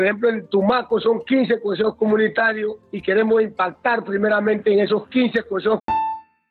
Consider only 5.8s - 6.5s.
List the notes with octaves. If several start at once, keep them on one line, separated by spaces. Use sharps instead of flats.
A5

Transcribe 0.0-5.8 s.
ejemplo en Tumaco son 15 consejos comunitarios y queremos impactar primeramente en esos 15 consejos